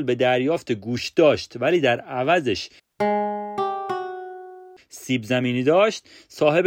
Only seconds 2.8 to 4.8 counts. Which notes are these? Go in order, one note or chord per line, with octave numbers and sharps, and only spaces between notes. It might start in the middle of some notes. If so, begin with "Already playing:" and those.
G#3
G4
F#4